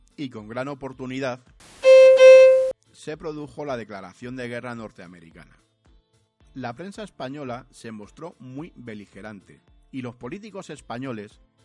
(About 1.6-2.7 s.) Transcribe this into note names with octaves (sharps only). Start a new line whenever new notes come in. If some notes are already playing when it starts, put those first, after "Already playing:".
C5
C5